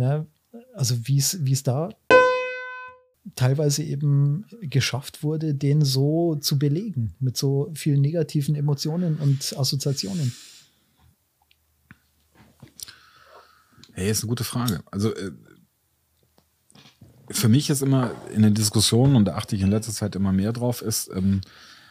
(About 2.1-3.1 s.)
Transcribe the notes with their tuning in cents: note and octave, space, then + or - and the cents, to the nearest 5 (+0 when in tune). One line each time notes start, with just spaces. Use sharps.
B4 +40